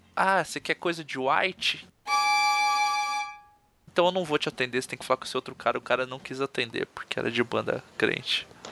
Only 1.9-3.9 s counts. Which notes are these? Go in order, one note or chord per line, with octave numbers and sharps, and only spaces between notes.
G#5 D6